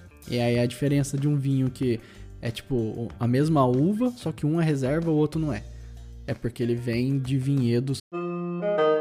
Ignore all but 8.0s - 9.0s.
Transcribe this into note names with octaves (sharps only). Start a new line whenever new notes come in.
F3
G#3
D#3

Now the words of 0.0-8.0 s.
E aí a diferença de um vinho que é tipo a mesma uva, só que um é reserva, o outro não é. É porque ele vem de vinhedos